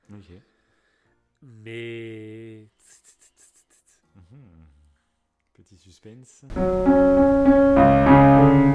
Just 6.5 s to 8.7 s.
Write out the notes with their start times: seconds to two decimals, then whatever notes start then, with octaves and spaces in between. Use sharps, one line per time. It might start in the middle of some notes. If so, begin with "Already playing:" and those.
6.56 F#3
6.86 C#4
7.17 C#4
7.46 C#4
7.76 C#2
8.06 C#3
8.36 D3